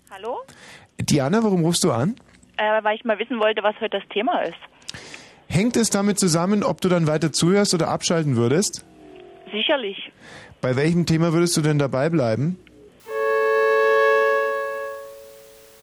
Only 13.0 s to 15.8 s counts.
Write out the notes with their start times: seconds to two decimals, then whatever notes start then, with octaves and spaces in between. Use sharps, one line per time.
13.10 A4 C#5